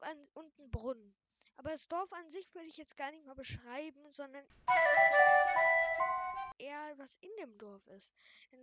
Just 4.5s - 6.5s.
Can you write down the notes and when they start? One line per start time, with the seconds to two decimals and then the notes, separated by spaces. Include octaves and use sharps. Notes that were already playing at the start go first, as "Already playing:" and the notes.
4.68 F#5 B5
4.77 E5
4.86 D5
4.94 E5 G5
5.12 D5
5.19 F#5
5.27 G5
5.46 F#5
5.56 E5 B5
5.94 E5
6.00 F#5 C6
6.35 G5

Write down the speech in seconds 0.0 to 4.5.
an und einen Brunnen. Aber das Dorf an sich würde ich jetzt gar nicht mal beschreiben, sondern